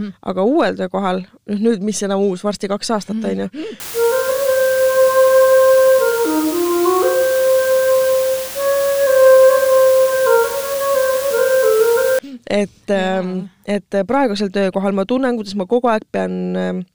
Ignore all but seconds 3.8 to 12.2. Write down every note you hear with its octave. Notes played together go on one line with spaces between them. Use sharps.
A#4
C5
C#5
C5
A#4
A#4
D#4
F4
F4
F#4
C5
C#5
C5
C#5
C5
C5
A#4
C#5
C#5
C#5
C5
C#5
A#4
C5
A4
A#4
C5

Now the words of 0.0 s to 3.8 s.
Mhm. -hmm. aga uuel töökohal, noh nüüd, mis enam uus, varsti kaks aastat on ju,